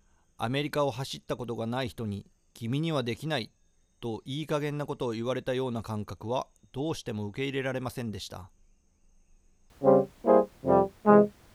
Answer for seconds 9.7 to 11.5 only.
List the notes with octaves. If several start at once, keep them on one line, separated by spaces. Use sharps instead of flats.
C#3 G3 C4 G4 C5
G3 A#3 E4 G#4 C5
F2 C3 G3
C3 E3 G#3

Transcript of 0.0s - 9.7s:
アメリカを走ったことがない人に君にはできないといい加減なことを言われたような感覚はどうしても受け入れられませんでした。